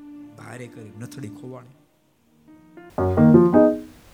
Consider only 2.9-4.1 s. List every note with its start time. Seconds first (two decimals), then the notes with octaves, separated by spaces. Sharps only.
2.98 F#2
3.17 D#3 A#3
3.34 F3
3.53 B3 D#4 G#4